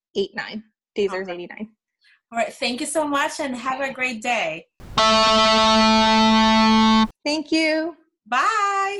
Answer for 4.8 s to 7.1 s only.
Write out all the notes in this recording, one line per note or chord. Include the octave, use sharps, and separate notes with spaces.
A3 E5